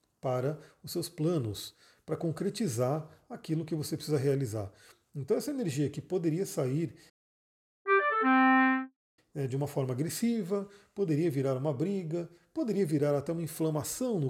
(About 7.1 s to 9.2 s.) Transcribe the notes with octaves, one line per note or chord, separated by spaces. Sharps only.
G4
D5
A4
C4